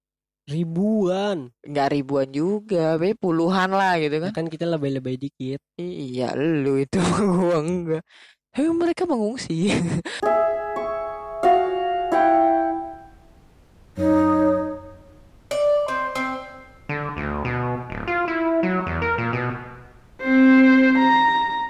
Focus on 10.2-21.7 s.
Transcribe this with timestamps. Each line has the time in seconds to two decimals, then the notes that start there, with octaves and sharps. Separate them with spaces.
10.22 G#4 E5
10.76 C#6
11.43 F#4 F5
12.12 E4 F#5 G5
13.97 F#2 D#4 C#5
15.51 D5
15.88 C4
16.15 C4
16.89 D3
17.17 D2
17.45 B2
17.90 D1
18.08 F4
18.28 E4
18.63 F#3
18.87 E2
19.02 A#4
19.18 A#2
19.33 B2
20.22 C4 C5
20.99 A#5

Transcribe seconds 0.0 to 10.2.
Ribuan. Nggak ribuan juga, be puluhan lah gitu Ya kan. kan kita lebay-lebay dikit. Iya, lu itu gua enggak. Tapi mereka mengungsi.